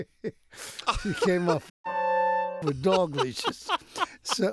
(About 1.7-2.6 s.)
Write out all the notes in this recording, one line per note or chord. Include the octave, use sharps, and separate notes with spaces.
F#3 C5 D5 A5